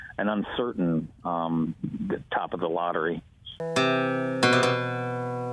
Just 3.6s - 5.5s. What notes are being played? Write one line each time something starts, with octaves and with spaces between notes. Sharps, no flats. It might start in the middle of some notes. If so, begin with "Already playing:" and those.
Already playing: E3
C3
B2
C3
B2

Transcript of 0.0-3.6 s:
an uncertain um, top of the lottery.